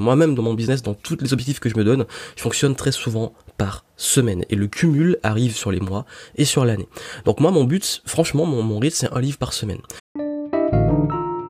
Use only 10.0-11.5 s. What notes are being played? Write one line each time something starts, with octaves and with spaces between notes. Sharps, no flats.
D4 D5
D4 E4 G4 D#5 E5
A1 A2 D3 F#4 D#5 F5
D3 E3 D4 D#4
F4 A#5 E6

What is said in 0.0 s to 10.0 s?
Moi-même dans mon business, dans tous les objectifs que je me donne, je fonctionne très souvent par semaine. Et le cumul arrive sur les mois et sur l'année. Donc moi mon but, franchement, mon, mon rythme c'est un livre par semaine.